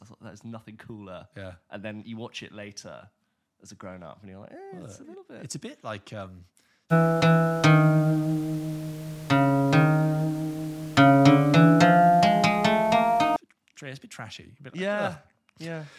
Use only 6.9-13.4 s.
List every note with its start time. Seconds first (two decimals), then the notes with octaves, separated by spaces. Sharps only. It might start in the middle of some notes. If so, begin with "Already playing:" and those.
Already playing: E3
7.22 E3
7.64 D#3
9.30 C#3
9.73 D#3
10.97 C#3
11.25 D3
11.54 E3
11.80 F3
12.23 G#3
12.44 G#3
12.64 A3
12.92 A#3
13.20 D#4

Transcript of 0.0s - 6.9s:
I thought there's nothing cooler. Yeah. And then you watch it later as a grown up, and you're like, eh, it's a little bit. It's a bit like um,